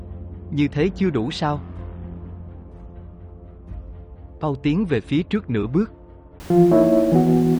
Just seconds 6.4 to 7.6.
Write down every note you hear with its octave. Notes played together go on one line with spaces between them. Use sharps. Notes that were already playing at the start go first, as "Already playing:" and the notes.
E3 F3 F4
A#3 D#4 E4 C#5 E5
E3 B3 F#4